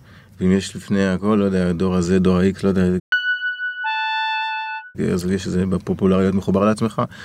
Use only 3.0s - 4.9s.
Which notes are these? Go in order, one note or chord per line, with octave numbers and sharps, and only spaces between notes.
F#6
A5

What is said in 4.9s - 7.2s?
אז יש איזה בפופולריות מחובר לעצמך,